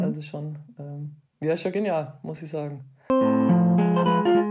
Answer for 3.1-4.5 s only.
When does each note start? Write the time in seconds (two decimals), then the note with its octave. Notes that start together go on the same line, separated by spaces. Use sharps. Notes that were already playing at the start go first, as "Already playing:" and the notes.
Already playing: C4 C5
3.21 A2
3.49 F3
3.78 G#3
3.96 C5
4.06 G#3 B4
4.25 F4
4.34 G#3